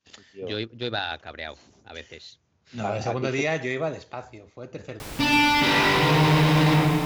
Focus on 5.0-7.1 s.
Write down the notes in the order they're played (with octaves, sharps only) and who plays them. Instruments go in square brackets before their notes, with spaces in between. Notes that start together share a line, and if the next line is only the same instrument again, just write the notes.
[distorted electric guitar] D4
G3 B3
D3 D#3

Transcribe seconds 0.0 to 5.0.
Yo, yo iba cabreado a veces. No, el segundo día yo iba despacio. Fue el tercer